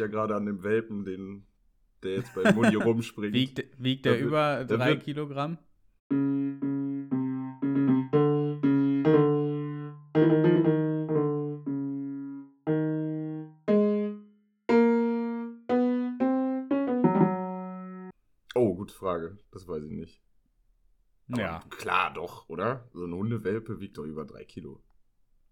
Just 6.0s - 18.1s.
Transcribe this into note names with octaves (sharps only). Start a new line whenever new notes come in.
C#3
C#3
C3
C#3
C#3
C3
D3
C#3
D#3
D3
D#3
E3
D#3
F3
E3
D#3
D#3
D3
C#3
D#3
G#3
A#3
B3
C4
C#4
B3
F#3
G3
F#3